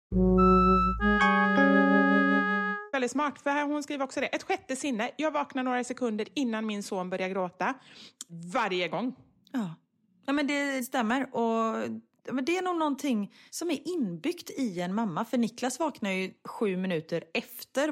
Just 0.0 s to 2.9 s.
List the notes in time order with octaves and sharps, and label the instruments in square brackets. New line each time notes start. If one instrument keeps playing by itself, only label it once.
[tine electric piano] A1 [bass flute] F#3
[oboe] E6
[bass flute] G#3 [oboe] G#4
[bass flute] G3 [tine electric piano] G#5 C#6 G6
[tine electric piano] C#4 G#6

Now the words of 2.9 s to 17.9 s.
väldigt smart. För här, hon skriver också det. Ett sjätte sinne. Jag vaknar några sekunder innan min son börjar gråta. Varje gång. Ja. ja men det stämmer. Och ja, men det är nog någonting som är inbyggt i en mamma. För Niklas vaknar ju sju minuter efter